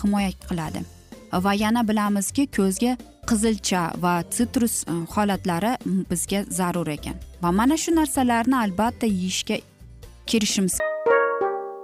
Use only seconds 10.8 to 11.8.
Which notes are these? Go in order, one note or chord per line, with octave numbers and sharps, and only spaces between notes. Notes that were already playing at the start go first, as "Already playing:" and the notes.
Already playing: D#5
A#4 C#5
G4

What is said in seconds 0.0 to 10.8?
himoya qiladi. Va yana bilamizki ko'zga qizilcha va sitrus e, holatlari bizga zarur ekan. Va mana shu narsalarni albatta yeyishga kirishimiz